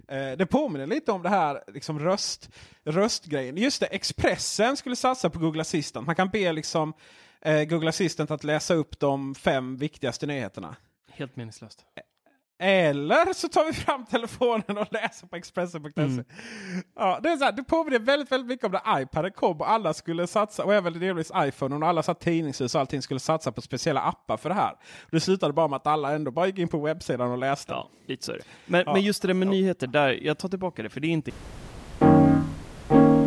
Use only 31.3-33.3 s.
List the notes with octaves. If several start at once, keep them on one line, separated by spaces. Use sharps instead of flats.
F#2 D#3 A#3 C#4
D#3 A#3 C#4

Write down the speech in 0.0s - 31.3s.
Eh, det påminner lite om det här liksom röst, röstgrejen. Just det, Expressen skulle satsa på Google Assistant. Man kan be liksom, eh, Google Assistant att läsa upp de fem viktigaste nyheterna. Helt meningslöst. Eller så tar vi fram telefonen och läser på Expressen.se. Mm. Ja, det, är så här, det påminner väldigt, väldigt mycket om när iPaden kom och alla skulle satsa, och även delvis iPhone och alla satt tidningshus och allting skulle satsa på speciella appar för det här. Det slutade bara med att alla ändå bara gick in på webbsidan och läste. Ja, lite så. Men, Ja. men just det där med nyheter, där, jag tar tillbaka det, för det är inte